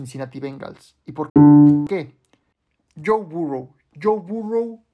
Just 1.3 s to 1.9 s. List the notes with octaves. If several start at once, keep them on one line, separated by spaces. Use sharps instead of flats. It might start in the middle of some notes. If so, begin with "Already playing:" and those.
D3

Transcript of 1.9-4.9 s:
qué? Joe Burrow. Joe Burrow